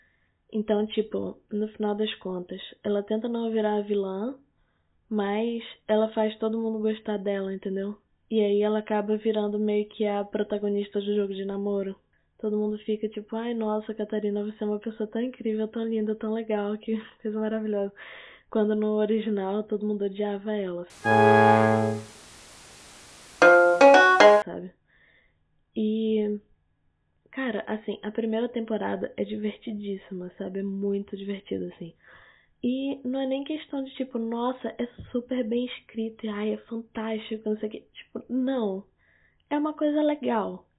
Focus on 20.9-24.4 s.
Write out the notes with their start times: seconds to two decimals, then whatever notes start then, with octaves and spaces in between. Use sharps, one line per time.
21.06 A2 G#4 G#5
23.42 F3
23.81 C#4
23.94 F#4
24.20 G#3